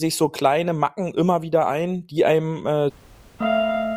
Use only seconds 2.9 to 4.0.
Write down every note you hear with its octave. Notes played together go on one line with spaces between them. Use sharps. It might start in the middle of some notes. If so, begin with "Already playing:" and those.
A3 E5 F5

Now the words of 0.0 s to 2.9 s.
sich so kleine Macken immer wieder ein, die einem äh,